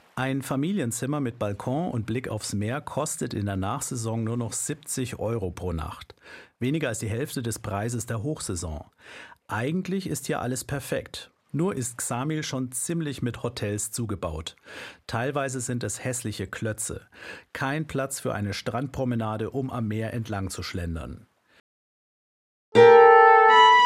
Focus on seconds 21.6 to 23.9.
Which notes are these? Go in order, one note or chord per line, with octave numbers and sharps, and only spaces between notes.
G4 A4 A#4 G5
B5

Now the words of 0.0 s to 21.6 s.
Ein Familienzimmer mit Balkon und Blick aufs Meer kostet in der Nachsaison nur noch 70 Euro pro Nacht. Weniger als die Hälfte des Preises der Hochsaison. Eigentlich ist hier alles perfekt. Nur ist Xamil schon ziemlich mit Hotels zugebaut. Teilweise sind es hässliche Klötze. Kein Platz für eine Strandpromenade, um am Meer entlang zu schlendern.